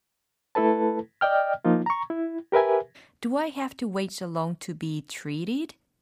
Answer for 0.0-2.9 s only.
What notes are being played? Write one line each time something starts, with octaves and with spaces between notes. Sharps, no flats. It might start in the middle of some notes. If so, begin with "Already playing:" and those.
A3 E4 A4 B4 A5
D5 D#5 G5 F6
F3 A#3 D#4 F4
A#5 C#6
E4
G4 A#4 B4 E5 G#5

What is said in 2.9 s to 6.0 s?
Do I have to wait so long to be treated?